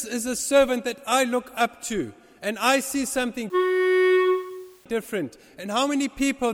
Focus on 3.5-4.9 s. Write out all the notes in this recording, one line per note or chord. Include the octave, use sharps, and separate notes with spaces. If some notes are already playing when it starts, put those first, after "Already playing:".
F#4